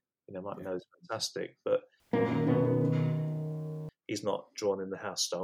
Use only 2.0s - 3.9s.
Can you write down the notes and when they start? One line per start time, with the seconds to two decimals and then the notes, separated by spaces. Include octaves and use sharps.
2.13 F#2 A#2 A#3
2.30 D#3
2.47 F#2 B2 B3
2.63 D#3
2.81 D#3